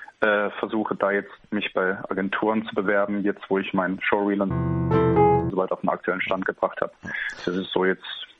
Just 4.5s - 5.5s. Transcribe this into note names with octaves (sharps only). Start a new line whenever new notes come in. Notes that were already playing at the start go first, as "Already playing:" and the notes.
Already playing: E2 C3 F3
B2 G3 C4 E4 G4 A4
G#4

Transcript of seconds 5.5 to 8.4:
so weiter auf den aktuellen Stand gebracht habe. Das ist so jetzt